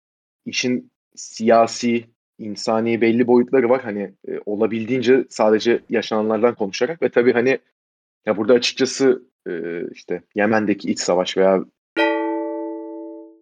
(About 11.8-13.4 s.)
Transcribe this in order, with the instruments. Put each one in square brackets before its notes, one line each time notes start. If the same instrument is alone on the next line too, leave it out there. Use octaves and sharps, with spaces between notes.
[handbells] E4 A4 D5 A5 B6